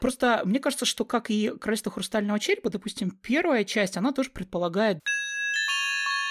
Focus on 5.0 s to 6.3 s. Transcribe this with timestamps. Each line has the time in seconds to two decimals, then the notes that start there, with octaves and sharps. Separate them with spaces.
5.06 G#6 E7
5.54 A6 G7
5.68 C#6 D#7 F7 G7
6.06 C#6 G#6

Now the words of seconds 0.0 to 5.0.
Просто мне кажется, что как и Королевство Хрустального Черепа, допустим, первая часть, она тоже предполагает